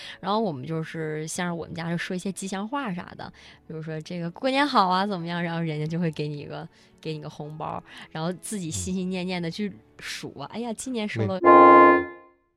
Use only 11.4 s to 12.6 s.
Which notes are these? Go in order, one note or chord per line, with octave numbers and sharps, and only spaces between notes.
F2 D#3 C#4 F4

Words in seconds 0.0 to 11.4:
然后我们就是像是我们家就说一些吉祥话啥的，比如说这个过年好啊怎么样，然后人家就会给你一个给你个红包，然后自己心心念念的去数啊，哎呀，今年收了。